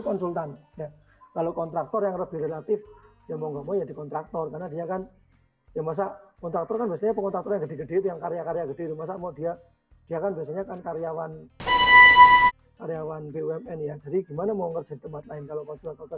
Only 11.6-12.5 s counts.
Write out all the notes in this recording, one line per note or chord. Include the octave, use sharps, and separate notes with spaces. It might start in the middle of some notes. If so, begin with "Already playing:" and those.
B5